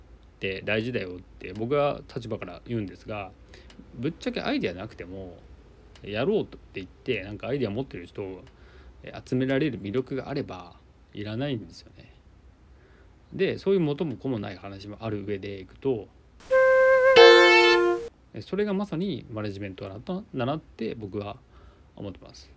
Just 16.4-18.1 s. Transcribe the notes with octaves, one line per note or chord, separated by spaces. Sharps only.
C5
F4 A4 A#4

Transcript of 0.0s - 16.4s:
て大事だよって僕は立場から言うんですがぶっちゃけアイデアなくてもやろうって言ってなんかアイデア持ってる人を集められる魅力があればいらないんですよね。でそういう元も子もない話もある上でいくと